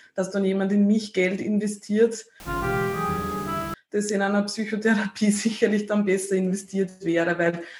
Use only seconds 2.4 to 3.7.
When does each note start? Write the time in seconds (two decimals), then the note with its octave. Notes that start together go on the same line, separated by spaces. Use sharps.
2.46 G#1 C#3 F4
2.62 B2 E3 G#3 G4
2.94 E3 F#3 G#4
3.08 E2 D3 G3
3.47 E4